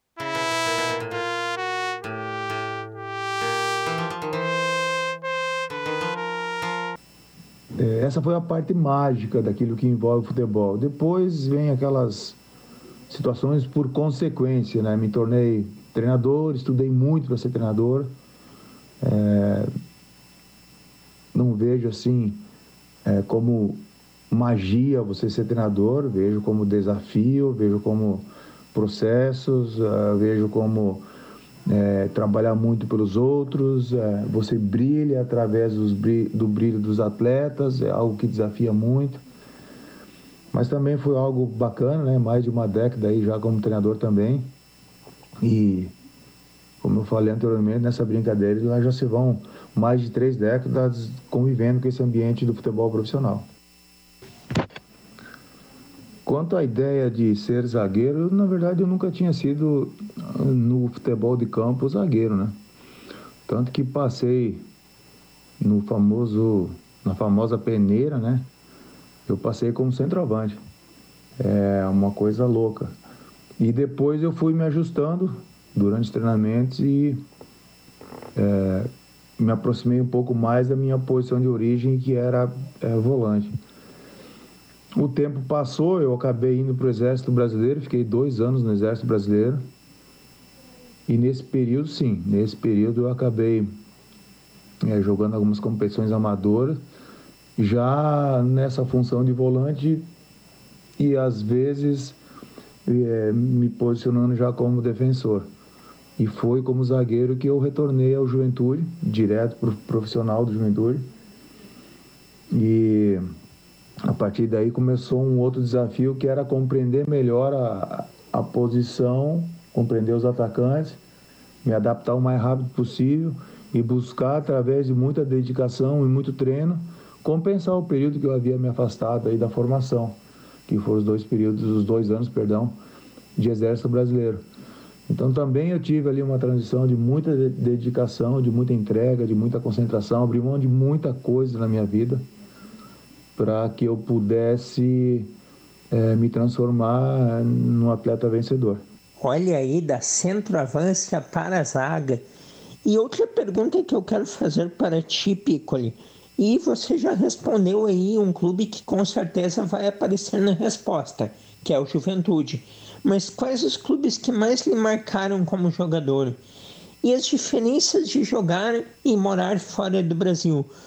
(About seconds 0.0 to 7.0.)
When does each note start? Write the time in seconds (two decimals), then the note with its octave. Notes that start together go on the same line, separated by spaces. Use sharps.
0.20 C#3 E4
0.35 B2
0.51 B2
0.66 A#2
0.78 B2
0.89 A#2
1.00 A2
1.11 A#2 F4
1.57 F#4
2.03 A2 G4
2.50 A2
2.95 G4
3.41 A#2
3.86 E3
3.98 F3
4.10 F3
4.22 D#3
4.33 E3 C5
5.24 C5
5.70 D3 B4
5.86 D#3
6.01 F3
6.17 A#4
6.62 F3